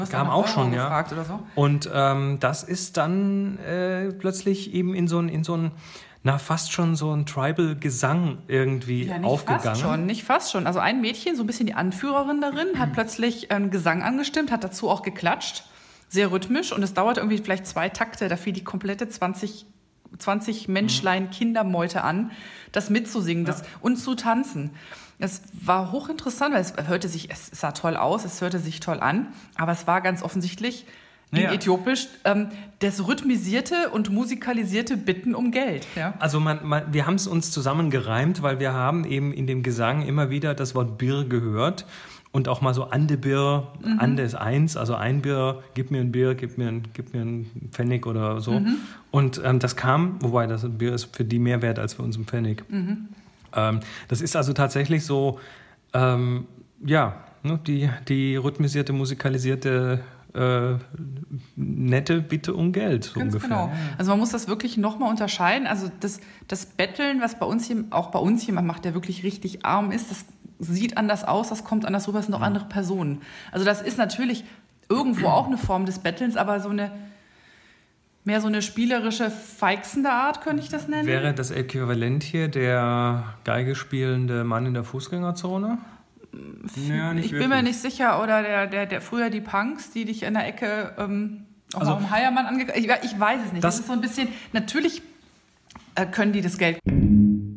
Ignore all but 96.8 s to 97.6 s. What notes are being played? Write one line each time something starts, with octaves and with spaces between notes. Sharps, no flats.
G2
C#3
F2
G#2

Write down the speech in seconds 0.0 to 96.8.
wirst Kam auch Euro schon, gefragt ja. oder so. Und ähm, das ist dann äh, plötzlich eben in so ein, in so ein na, fast schon so ein Tribal-Gesang irgendwie ja, nicht aufgegangen. Fast schon, nicht fast schon. Also ein Mädchen, so ein bisschen die Anführerin darin, hat plötzlich einen Gesang angestimmt, hat dazu auch geklatscht. Sehr rhythmisch und es dauert irgendwie vielleicht zwei Takte, da fiel die komplette 20, 20 Menschlein mhm. Kindermeute an, das mitzusingen ja. das, und zu tanzen. Es war hochinteressant, weil es hörte sich, es sah toll aus, es hörte sich toll an, aber es war ganz offensichtlich in ja. Äthiopisch ähm, das rhythmisierte und musikalisierte Bitten um Geld. Ja? Also man, man, wir haben es uns zusammengereimt, weil wir haben eben in dem Gesang immer wieder das Wort Bir gehört und auch mal so Ande Bir, mhm. Ande ist eins, also ein Bir, gib mir ein Bir, gib mir ein, gib mir ein Pfennig oder so. Mhm. Und ähm, das kam, wobei das Bir ist für die mehr wert als für uns ein Pfennig. Mhm. Ähm, das ist also tatsächlich so, ähm, ja, ne, die, die rhythmisierte, musikalisierte äh, nette Bitte um Geld. So Ganz ungefähr. genau. Also man muss das wirklich nochmal unterscheiden. Also das, das Betteln, was bei uns hier, auch bei uns jemand macht, der wirklich richtig arm ist, das sieht anders aus, das kommt anders rüber, das sind auch andere Personen. Also das ist natürlich irgendwo auch eine Form des Bettelns, aber so eine mehr so eine spielerische, feixende Art, könnte ich das nennen. Wäre das Äquivalent hier der Geige spielende Mann in der Fußgängerzone? Ja, ich bin mir nicht sicher. Oder der, der, der früher die Punks, die dich in der Ecke ähm, auch also, um Heiermann ange... Ich, ich, weiß es nicht. Das, das, ist so ein bisschen... Natürlich äh, können die das Geld